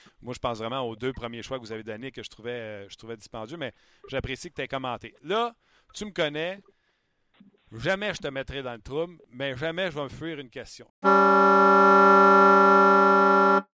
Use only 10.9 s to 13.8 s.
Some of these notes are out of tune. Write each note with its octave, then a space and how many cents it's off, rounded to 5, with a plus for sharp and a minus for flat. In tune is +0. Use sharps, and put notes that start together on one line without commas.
G3 +0 C#4 +15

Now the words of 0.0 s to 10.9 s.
moi, je pense vraiment aux deux premiers choix que vous avez donnés que je trouvais, euh, je trouvais dispendieux, mais j'apprécie que tu aies commenté. Là, tu me connais. Jamais je te mettrai dans le trouble, mais jamais je vais me fuir une question.